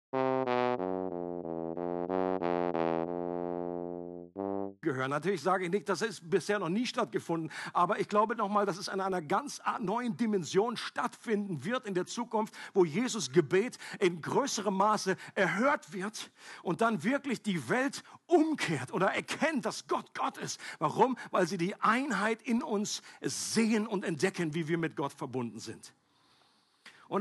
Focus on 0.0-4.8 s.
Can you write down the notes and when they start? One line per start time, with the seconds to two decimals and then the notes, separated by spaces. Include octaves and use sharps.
0.13 C3
0.46 B2
0.78 F#2
1.10 F2
1.43 E2
1.76 F2
2.09 F#2
2.41 F2
2.74 E2
3.06 F2
4.36 G2